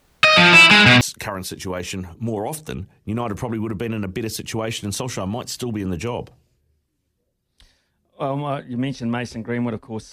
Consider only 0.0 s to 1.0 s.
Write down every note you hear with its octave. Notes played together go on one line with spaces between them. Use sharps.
D#5
F3
E4
G#3
B2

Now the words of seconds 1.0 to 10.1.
current situation more often, United probably would have been in a better situation and Solskjaer might still be in the job. Well, you mentioned Mason Greenwood, of course.